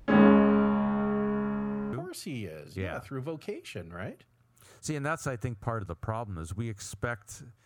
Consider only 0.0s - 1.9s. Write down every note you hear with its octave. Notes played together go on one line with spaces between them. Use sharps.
C#2 C#3 G#3 C#4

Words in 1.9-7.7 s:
of course he is. Yeah. Yeah. through vocation, right? See, and that's I think part of the problem is we expect